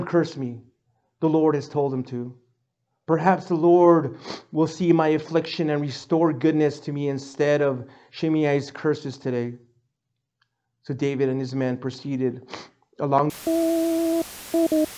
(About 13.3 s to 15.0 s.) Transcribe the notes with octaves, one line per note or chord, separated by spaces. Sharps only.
E4
E4
D#4